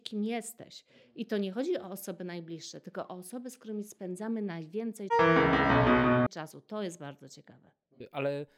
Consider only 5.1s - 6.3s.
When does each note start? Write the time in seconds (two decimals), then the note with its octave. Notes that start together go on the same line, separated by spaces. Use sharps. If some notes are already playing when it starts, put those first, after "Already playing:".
Already playing: A#4
5.19 E3
5.36 C#2
5.53 C#2
5.70 B1
5.87 B2
6.04 B2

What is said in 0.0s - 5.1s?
kim jesteś. I to nie chodzi o osoby najbliższe, tylko o osoby, z którymi spędzamy najwięcej